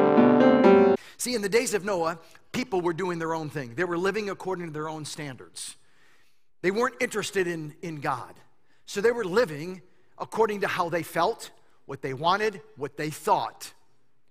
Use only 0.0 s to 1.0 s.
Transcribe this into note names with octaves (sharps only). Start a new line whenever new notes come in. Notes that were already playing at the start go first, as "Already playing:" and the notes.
Already playing: D3 G3 C4
B2
C4
F#3 G3